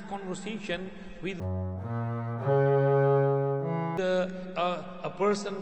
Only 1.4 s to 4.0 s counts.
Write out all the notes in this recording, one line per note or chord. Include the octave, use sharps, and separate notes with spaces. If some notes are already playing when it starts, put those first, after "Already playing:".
Already playing: F#2
A#2
C#3
E3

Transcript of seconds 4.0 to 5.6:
a, a, a person